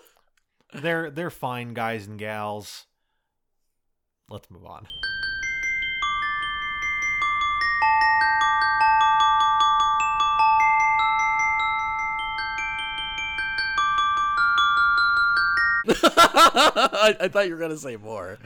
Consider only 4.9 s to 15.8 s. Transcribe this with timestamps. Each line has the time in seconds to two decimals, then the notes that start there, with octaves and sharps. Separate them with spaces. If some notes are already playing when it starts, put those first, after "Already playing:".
Already playing: G7
5.03 G6
5.23 G6
5.43 C7
5.63 C7
5.82 G7
6.02 D6
6.22 A6
6.43 G7
6.62 C7
6.82 C7
7.02 C7
7.22 D6
7.41 D6
7.61 A#6
7.82 A5
8.01 A#6
8.21 G6
8.41 D6
8.62 G6
8.81 A5
9.01 D6
9.20 D6
9.40 D6
9.60 D6
9.80 D6
10.00 E7
10.20 D6
10.39 A5
10.60 C7
10.80 C7
10.99 E6
11.19 C7
11.39 C7
11.60 E6
11.79 C7
11.99 C7
12.19 G7
12.38 G6
12.58 D7
12.79 G7
12.98 G7
13.18 D7
13.38 G6
13.58 G6
13.78 D6
13.98 D6
14.17 D6
14.37 F6
14.58 D6
14.77 F6
14.98 F6
15.17 F6
15.37 G6
15.57 A#6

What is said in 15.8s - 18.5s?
I, I thought you were gonna say more.